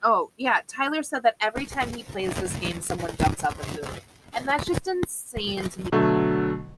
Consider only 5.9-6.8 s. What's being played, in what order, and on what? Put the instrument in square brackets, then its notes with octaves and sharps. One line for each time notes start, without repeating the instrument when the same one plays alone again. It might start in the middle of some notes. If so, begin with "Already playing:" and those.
[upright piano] B2 D3 F#3 A3